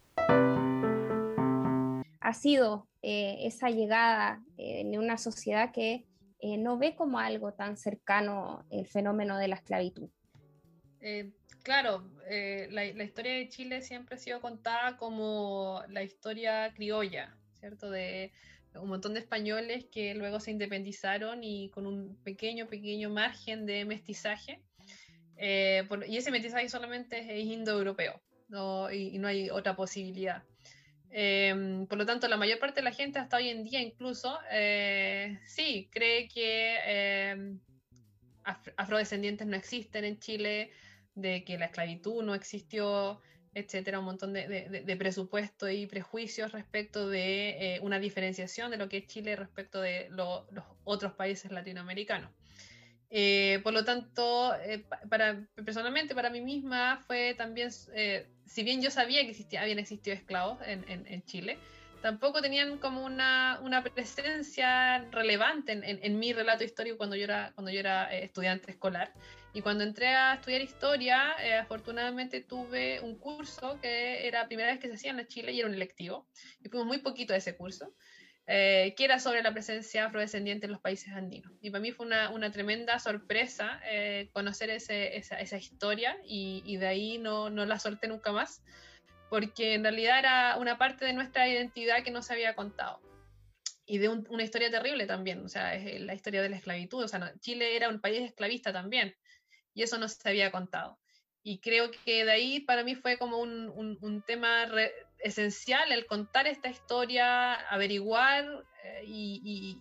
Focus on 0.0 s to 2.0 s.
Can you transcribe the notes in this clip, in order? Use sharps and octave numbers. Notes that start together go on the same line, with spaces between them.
E5
C3 B4 D5
C3
A3
A3
C3
C3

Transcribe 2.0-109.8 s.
ha sido eh, esa llegada en una sociedad que eh, no ve como algo tan cercano el fenómeno de la esclavitud. Eh, claro, eh, la, historia de Chile siempre ha sido contada como la historia criolla, ¿cierto? De un montón de españoles que luego se independizaron y con un pequeño, pequeño margen de mestizaje. y ese mestizaje solamente es indoeuropeo, ¿no? y no hay otra posibilidad. Em, por lo tanto, la mayor parte de la gente hasta hoy en día incluso eh, sí cree que em, afrodescendientes no existen en Chile, de que la esclavitud no existió, etcétera, un montón de, presupuesto y prejuicios respecto de eh, una diferenciación de lo que es Chile respecto de los otros países latinoamericanos. Eh, por lo tanto, eh, para, personalmente, para mí misma, fue también, si bien yo sabía que existía, habían existido esclavos en, en Chile, tampoco tenían como una, una presencia relevante en, en, mi relato histórico cuando yo era, cuando yo era eh, estudiante escolar. Y cuando entré a estudiar historia, eh, afortunadamente tuve un curso que era la primera vez que se hacía en Chile y era un electivo. Y fuimos muy poquito a ese curso. Eh, que era sobre la presencia afrodescendiente en los países andinos. Y para mí fue una, una tremenda sorpresa conocer ese, esa, esa, historia y, y, de ahí no, no la solté nunca más porque en realidad era una parte de nuestra identidad que no se había contado. Y de una historia terrible también, o sea, es la historia de la esclavitud, o sea, Chile era un país esclavista también, y eso no se había contado. Y creo que de ahí para mí fue como un, un, tema esencial el contar esta historia, averiguar eh, y,